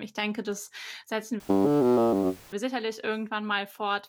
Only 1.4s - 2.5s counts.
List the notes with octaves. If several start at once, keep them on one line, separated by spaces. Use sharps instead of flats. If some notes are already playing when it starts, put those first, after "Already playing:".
G2
D3
B2
A#2
G2
F#2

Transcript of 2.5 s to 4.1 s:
wir sicherlich irgendwann mal fort.